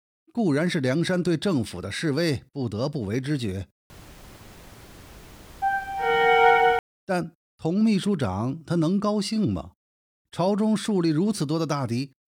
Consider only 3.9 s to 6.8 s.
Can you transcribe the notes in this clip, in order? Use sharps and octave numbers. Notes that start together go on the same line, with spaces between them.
G5
A#4 F#5